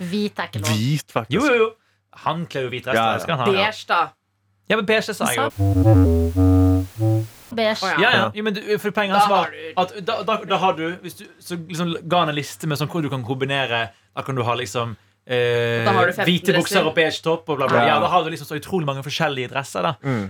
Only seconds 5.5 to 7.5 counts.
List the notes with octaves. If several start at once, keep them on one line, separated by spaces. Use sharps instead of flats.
G2
F#2
A2
F#2
E2
F#2
A2